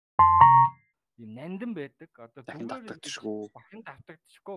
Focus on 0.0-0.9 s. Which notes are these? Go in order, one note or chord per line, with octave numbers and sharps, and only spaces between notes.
F2 A5 C6
C3 A#5 C#6